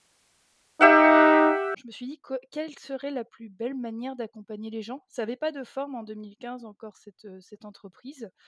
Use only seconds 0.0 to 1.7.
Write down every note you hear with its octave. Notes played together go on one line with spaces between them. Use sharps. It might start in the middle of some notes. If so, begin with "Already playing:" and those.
D#4 G4 E5 F#5